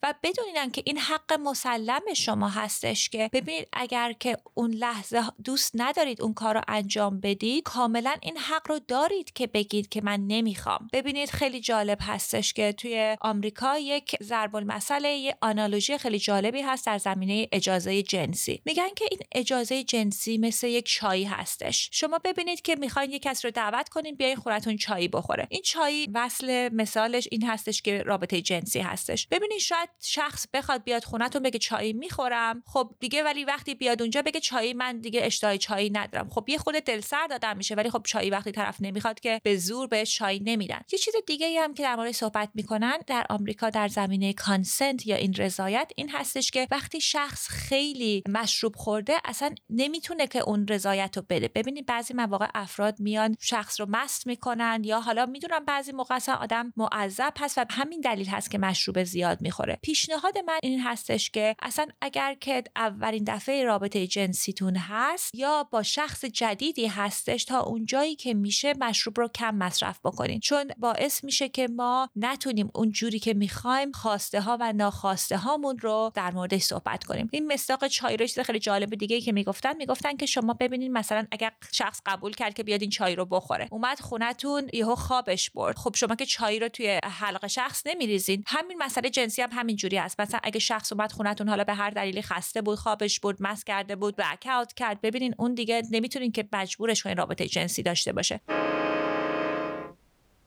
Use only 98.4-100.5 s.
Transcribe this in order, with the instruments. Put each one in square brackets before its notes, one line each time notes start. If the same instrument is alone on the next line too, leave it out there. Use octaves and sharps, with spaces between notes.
[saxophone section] E2 D3 F3 G#3 C#4 D#4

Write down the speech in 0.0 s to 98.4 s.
و بدونین که این حق مسلم شما هستش که ببینید اگر که اون لحظه دوست ندارید اون کار رو انجام بدید کاملا این حق رو دارید که بگید که من نمی‌خوام. ببینید خیلی جالب هستش که توی آمریکا یک ضرب المثل یه آنالوژی خیلی جالبی هست در زمینه اجازه جنسی. میگن که این اجازه جنسی مثل یک چای هستش. شما ببینید که می‌خواین یک کس رو دعوت کنین بیاین خورتون چای بخوره. این چای وصل مثالش این هستش که رابطه جنسی هستش. ببینید شاید شخص بخواد بیاد خونتون بگه چای می‌خورم خب دیگه ولی وقتی بیاد اونجا بگه چای من دیگه اشتهای چای ندارم. خب یه خود دل سرد آدم میشه ولی خب چای وقتی طرف نمی‌خواد که به زور بهش چای نمیدن. یه چیز دیگه ای هم که در مورد صحبت می‌کنن در آمریکا در زمینه کانسنت یا این رضایت این هستش که وقتی شخص خیلی مشروب خورده اصلا نمی‌تونه که اون رضایت رو بده. ببینید بعضی مواقع افراد میان شخص رو مست می‌کنن یا حالا می‌دونم بعضی موقع اصلا آدم معذب هست و همین دلیل هست که مشروب زیاد می‌خوره. پیشنهاد من این هستش که اصلا اگر که اولین دفعه رابطه جنسیتون هست یا با شخص جدیدی هستش تا اونجایی که میشه مشروب رو کم مصرف بکنین. چون باعث میشه که ما نتونیم اون جوری که می‌خوایم خواسته ها و ناخواسته هامون رو در موردش صحبت کنیم. این مستاق چای رو چیز خیلی جالب دیگه که می‌گفتن می‌گفتن که شما ببینید مثلا اگر شخص قبول کرد که بیاد این چای رو بخوره. اومد خونتون یهو خوابش برد. خب شما که چای رو توی حلق شخص نمیریزین. همین مسئله جنسی هم همینجوری است. مثلا اگه شخص اومد خونتون حالا به هر دلیلی خسته بود خوابش بود مس کرده بود بک اوت کرد ببینین اون دیگه نمی‌تونین که مجبورش کنین رابطه جنسی داشته باشه.